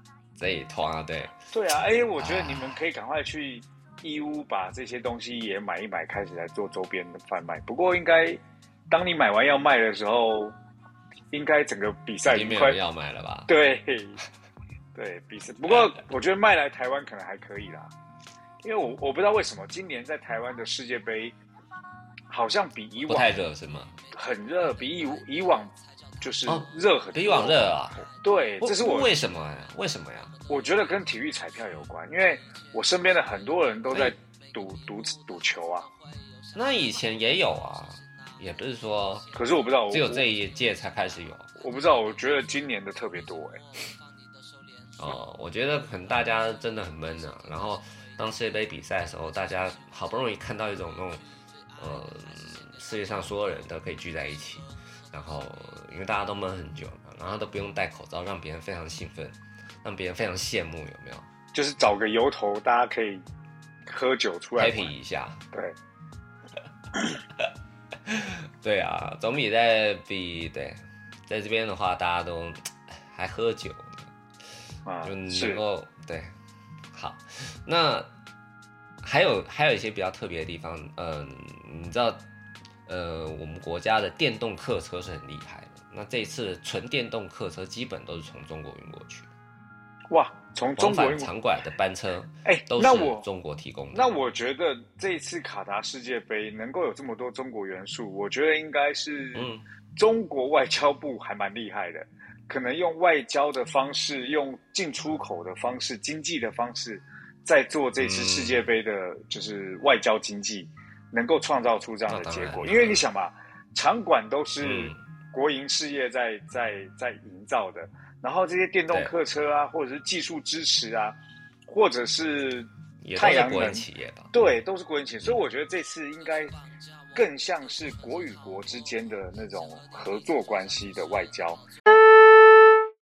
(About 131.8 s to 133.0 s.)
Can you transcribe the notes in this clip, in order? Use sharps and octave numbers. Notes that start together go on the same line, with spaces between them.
A4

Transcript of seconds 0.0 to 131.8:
这一团啊，对对啊，哎，我觉得你们可以赶快去义乌把这些东西也买一买，开始来做周边的贩卖。不过应该当你买完要卖的时候。应该整个比赛已经快要卖了吧？对，对，比赛。不过 我觉得卖来台湾可能还可以啦，因为我我不知道为什么今年在台湾的世界杯好像比以往太热是吗？很热，比以以往就是热很比以往热啊。对，这是我为什么呀？为什么呀？我觉得跟体育彩票有关，因为我身边的很多人都在赌赌赌球啊。那以前也有啊。也不是说，可是我不知道，只有这一届才开始有。我不知道，我觉得今年的特别多哎。哦，我觉得可能大家真的很闷啊。然后当世界杯比赛的时候，大家好不容易看到一种那种，呃，世界上所有人都可以聚在一起，然后因为大家都闷很久嘛，然后都不用戴口罩，让别人非常兴奋，让别人非常羡慕，有没有？就是找个由头，大家可以 喝酒出来 happy 一下，对。对啊，总比在比对，在这边的话，大家都还喝酒呢，就能够对。好，那还有还有一些比较特别的地方，嗯，你知道，呃，我们国家的电动客车是很厉害的。那这一次纯电动客车基本都是从中国运过去。哇，从中国场馆的班车，哎，都是中国提供的。那我觉得这一次卡达世界杯能够有这么多中国元素，我觉得应该是，嗯，中国外交部还蛮厉害的，可能用外交的方式，用进出口的方式，经济的方式，在做这次世界杯的，就是外交经济，能够创造出这样的结果。因为你想嘛，场馆都是国营事业在在在营造的。然后这些电动客车啊，或者是技术支持啊，或者是太阳能企业吧，对，都是国营企业。所以我觉得这次应该更像是国与国之间的那种合作关系的外交，